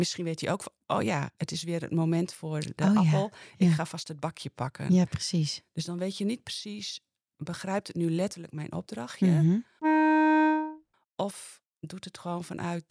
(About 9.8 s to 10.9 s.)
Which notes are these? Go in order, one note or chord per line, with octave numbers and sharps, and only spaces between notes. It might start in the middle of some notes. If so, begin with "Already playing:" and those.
D#4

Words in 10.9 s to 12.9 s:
Of doet het gewoon vanuit